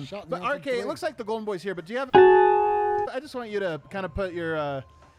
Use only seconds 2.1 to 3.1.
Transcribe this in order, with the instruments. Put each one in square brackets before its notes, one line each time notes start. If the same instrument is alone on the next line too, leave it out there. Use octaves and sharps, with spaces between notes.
[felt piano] F#4 [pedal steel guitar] G#4 A5